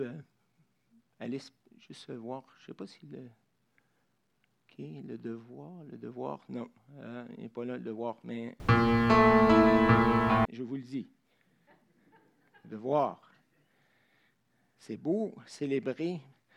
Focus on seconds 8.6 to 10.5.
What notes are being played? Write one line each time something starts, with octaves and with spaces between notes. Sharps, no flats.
A#2
A3
E4
A#2
A2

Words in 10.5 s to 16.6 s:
je vous le dis. Le devoir. C'est beau célébrer